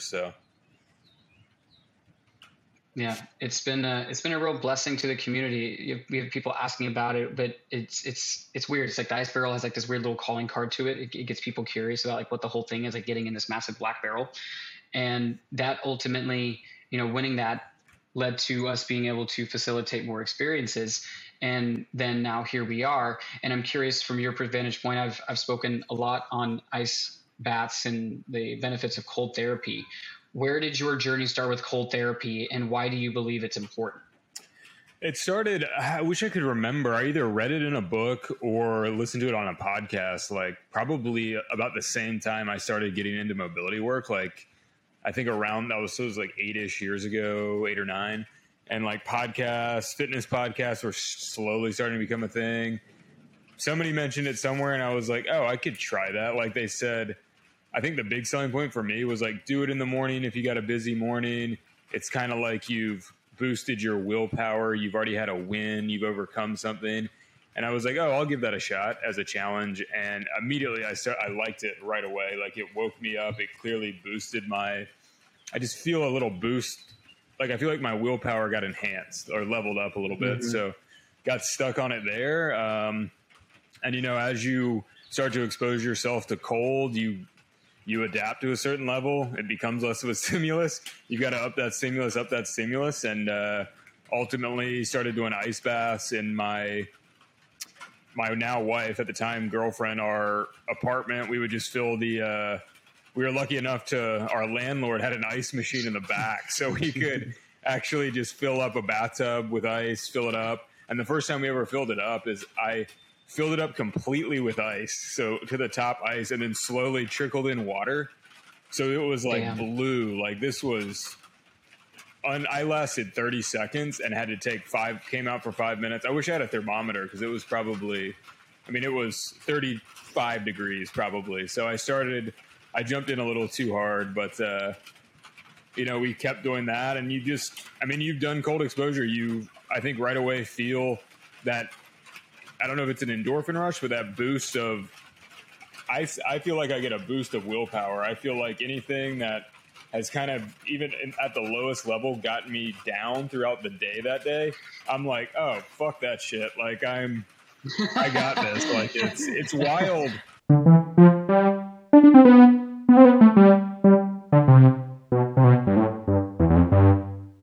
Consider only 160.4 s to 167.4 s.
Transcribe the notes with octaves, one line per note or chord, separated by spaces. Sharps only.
D3
E3
F3
G3
D4
D4
C4
B3
B3
C4
B3
A3
G3
G3
D3
C3
B2
C3
B2
G2
A2
G2
E2
E2
F2
G2